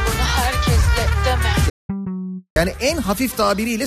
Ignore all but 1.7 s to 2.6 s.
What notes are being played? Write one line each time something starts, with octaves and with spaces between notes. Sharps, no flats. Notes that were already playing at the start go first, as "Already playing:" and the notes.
G3
F#3